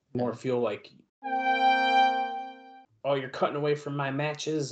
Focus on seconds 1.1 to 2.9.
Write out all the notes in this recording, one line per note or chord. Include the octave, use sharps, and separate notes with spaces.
A#3 C4 G5